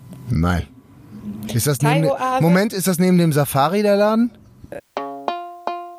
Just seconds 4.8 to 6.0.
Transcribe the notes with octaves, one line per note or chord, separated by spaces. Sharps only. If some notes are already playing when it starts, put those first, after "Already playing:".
C#3
F4
F4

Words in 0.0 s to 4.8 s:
Nein. Ist das neben. Moment, ist das neben dem Safari der Laden?